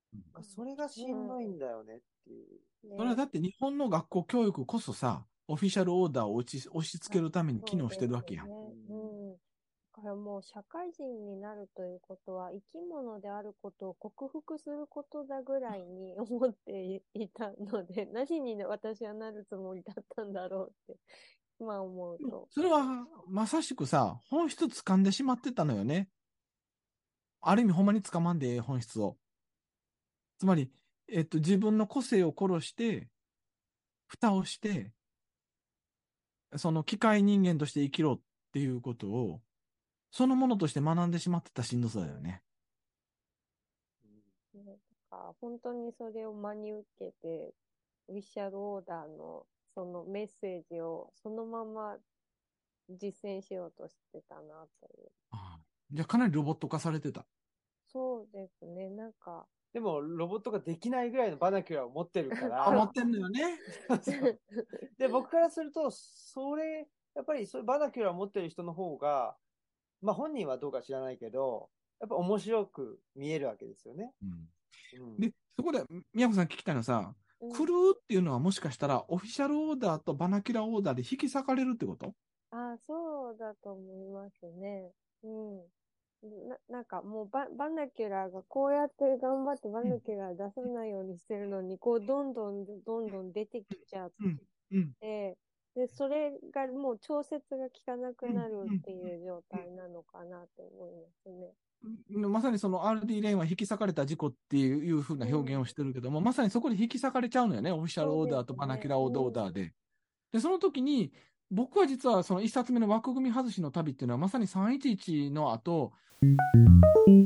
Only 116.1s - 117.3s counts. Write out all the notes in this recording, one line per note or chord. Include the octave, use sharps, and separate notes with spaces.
C#3
F#5
A#2
F2
D#5
A4
G3